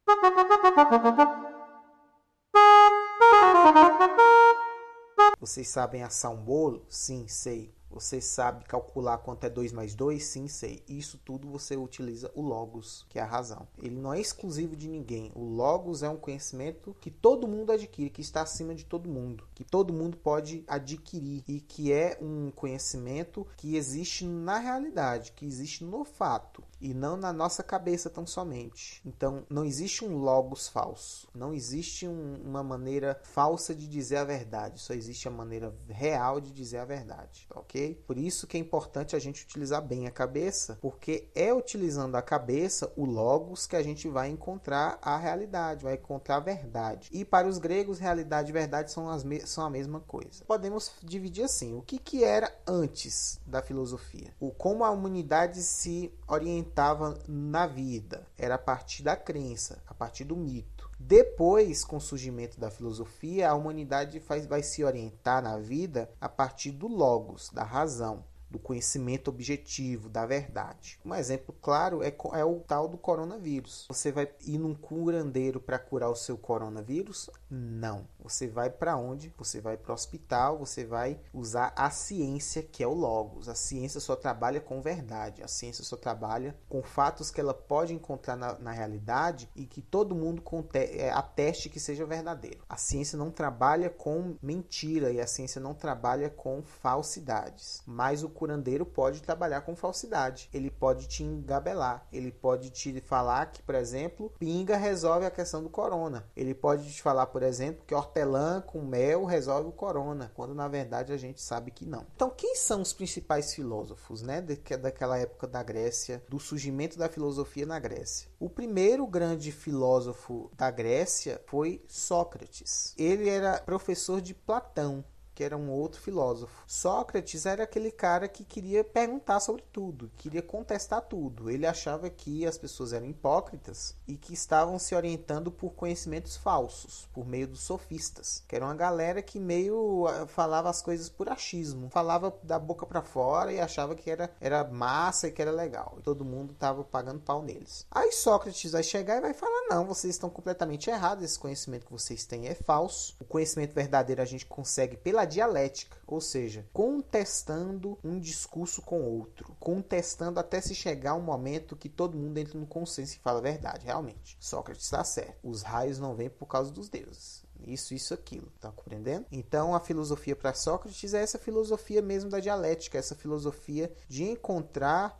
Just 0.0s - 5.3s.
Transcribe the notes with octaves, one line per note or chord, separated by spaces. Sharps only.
G#4
F#4
F#4
G#4
F#4
D4
A#3
A#3
D4
G#4
A#4
G#4
F#4
F4
D#4
D#4
F4
F#4
A#4
G#4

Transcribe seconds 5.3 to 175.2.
Vocês sabem assar um bolo? Sim, sei. Você sabe calcular quanto é 2 mais 2? Sim, sei. Isso tudo você utiliza o Logos, que é a razão. Ele não é exclusivo de ninguém. O Logos é um conhecimento que todo mundo adquire, que está acima de todo mundo, que todo mundo pode adquirir e que é um conhecimento que existe na realidade, que existe no fato e não na nossa cabeça tão somente. Então, não existe um Logos falso. Não existe um, uma maneira falsa de dizer a verdade. Só existe a maneira real de dizer a verdade, ok? Por isso que é importante a gente utilizar bem a cabeça, porque é utilizando a cabeça, o logos, que a gente vai encontrar a realidade, vai encontrar a verdade. E para os gregos, realidade e verdade são, as são a mesma coisa. Podemos dividir assim: o que, que era antes da filosofia? O como a humanidade se orientava na vida era a partir da crença, a partir do mito. Depois, com o surgimento da filosofia, a humanidade faz, vai se orientar na vida a partir do logos, da razão. Do conhecimento objetivo, da verdade. Um exemplo claro é, é o tal do coronavírus. Você vai ir num curandeiro para curar o seu coronavírus? Não. Você vai para onde? Você vai para o hospital, você vai usar a ciência, que é o Logos. A ciência só trabalha com verdade, a ciência só trabalha com fatos que ela pode encontrar na, na realidade e que todo mundo é, ateste que seja verdadeiro. A ciência não trabalha com mentira e a ciência não trabalha com falsidades. Mas o curandeiro pode trabalhar com falsidade. Ele pode te engabelar, ele pode te falar que, por exemplo, pinga resolve a questão do corona. Ele pode te falar, por exemplo, que hortelã com mel resolve o corona, quando na verdade a gente sabe que não. Então, quem são os principais filósofos, né, daquela época da Grécia, do surgimento da filosofia na Grécia? O primeiro grande filósofo da Grécia foi Sócrates. Ele era professor de Platão que era um outro filósofo. Sócrates era aquele cara que queria perguntar sobre tudo, queria contestar tudo. Ele achava que as pessoas eram hipócritas e que estavam se orientando por conhecimentos falsos, por meio dos sofistas, que era uma galera que meio ah, falava as coisas por achismo, falava da boca para fora e achava que era, era massa e que era legal. E todo mundo estava pagando pau neles. Aí Sócrates vai chegar e vai falar: "Não, vocês estão completamente errados, esse conhecimento que vocês têm é falso. O conhecimento verdadeiro a gente consegue pela dialética, ou seja, contestando um discurso com outro, contestando até se chegar um momento que todo mundo entra no consenso e fala a verdade, realmente. Sócrates está certo. Os raios não vêm por causa dos deuses isso, isso, aquilo. Tá compreendendo? Então a filosofia para Sócrates é essa filosofia mesmo da dialética, essa filosofia de encontrar